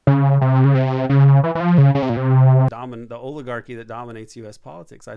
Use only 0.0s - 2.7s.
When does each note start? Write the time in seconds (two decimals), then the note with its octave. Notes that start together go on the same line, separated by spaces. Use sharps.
0.07 C#3
0.41 C3
0.65 C#3
0.75 C3
1.09 C#3
1.44 E3
1.55 E3
1.60 F3
1.78 C#3
1.95 C#3
2.02 C3
2.09 A#2
2.17 C3